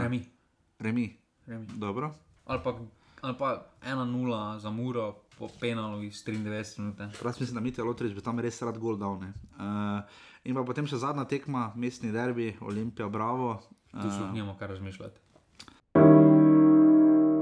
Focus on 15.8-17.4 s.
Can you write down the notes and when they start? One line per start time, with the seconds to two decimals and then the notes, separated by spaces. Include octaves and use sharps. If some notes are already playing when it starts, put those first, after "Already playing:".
15.95 D#3 G3 C#4 E4